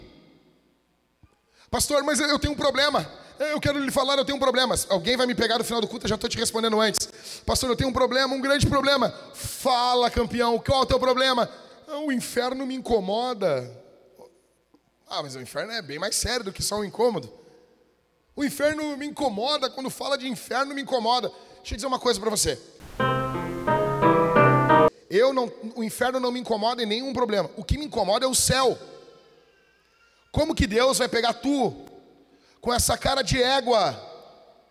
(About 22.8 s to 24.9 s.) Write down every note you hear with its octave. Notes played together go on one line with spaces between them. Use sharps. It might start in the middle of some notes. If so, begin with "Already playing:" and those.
C3 C4
F3
C#3 D#4
E3 G3 E4
C3 D4
D#3 G3 D#4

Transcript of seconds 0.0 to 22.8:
pastor, mas eu tenho um problema. Eu quero lhe falar, eu tenho um problema. Alguém vai me pegar no final do culto, eu já estou te respondendo antes. Pastor, eu tenho um problema, um grande problema. Fala, campeão, qual é o teu problema? Ah, o inferno me incomoda. Ah, mas o inferno é bem mais sério do que só um incômodo. O inferno me incomoda, quando fala de inferno me incomoda. Deixa eu dizer uma coisa para você.